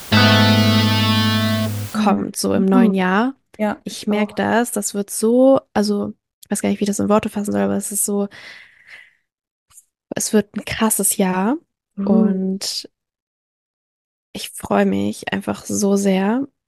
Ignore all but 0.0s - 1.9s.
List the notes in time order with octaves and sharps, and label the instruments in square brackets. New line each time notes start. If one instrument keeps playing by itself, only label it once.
[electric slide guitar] G#2 B3 [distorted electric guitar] A3 E5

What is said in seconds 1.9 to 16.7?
kommt, so im neuen Jahr. Ja, Ich merke das, das wird so, also ich weiß gar nicht, wie ich das in Worte fassen soll, aber es ist so, es wird ein krasses Jahr Mhm. und ich freue mich einfach so sehr.